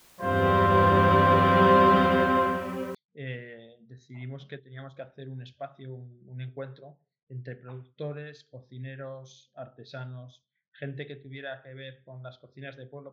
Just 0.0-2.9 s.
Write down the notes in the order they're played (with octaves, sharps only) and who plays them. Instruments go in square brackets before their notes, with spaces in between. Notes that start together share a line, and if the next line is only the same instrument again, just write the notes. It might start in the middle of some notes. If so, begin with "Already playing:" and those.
[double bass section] E2 G2 [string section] F#3 G3 C4 [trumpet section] F4 C5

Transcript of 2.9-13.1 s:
Eh, decidimos que teníamos que hacer un espacio, un, un encuentro entre productores, cocineros, artesanos, gente que tuviera que ver con las cocinas de pueblo.